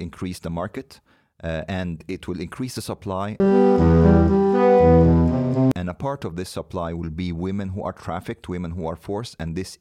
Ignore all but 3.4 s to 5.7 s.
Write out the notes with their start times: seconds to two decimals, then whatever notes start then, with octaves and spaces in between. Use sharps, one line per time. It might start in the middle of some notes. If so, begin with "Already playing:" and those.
Already playing: G3
3.50 B3
3.76 E2
4.02 G3
4.28 G3
4.52 B3
4.78 E2
5.04 B2
5.28 C3
5.54 C3